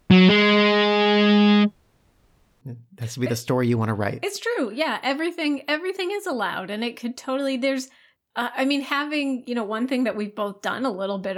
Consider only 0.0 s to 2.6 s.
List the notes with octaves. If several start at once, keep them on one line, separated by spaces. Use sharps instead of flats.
F#3
G#3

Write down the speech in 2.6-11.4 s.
It has to be the story you want to write. It's true. Yeah, everything everything is allowed and it could totally there's uh, I mean having, you know, one thing that we've both done a little bit